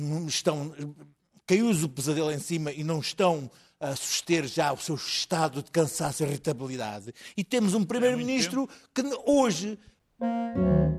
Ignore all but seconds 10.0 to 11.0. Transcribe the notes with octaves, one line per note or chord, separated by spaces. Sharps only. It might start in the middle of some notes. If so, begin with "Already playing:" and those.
A#3 C5
D2 F#3 C#4
D#3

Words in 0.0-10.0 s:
estão caiu-lhes o pesadelo em cima e não estão a suster já o seu estado de cansaço e irritabilidade. E temos um Primeiro-Ministro que hoje